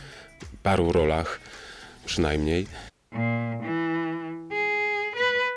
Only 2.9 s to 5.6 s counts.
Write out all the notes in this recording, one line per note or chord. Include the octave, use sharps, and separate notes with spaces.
A#2
E3
G#4
B4